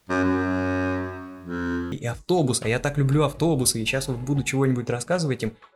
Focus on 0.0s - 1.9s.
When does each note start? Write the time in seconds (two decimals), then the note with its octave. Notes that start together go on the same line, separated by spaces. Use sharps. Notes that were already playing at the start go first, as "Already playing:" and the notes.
0.09 F#2
0.24 F#2
1.41 F2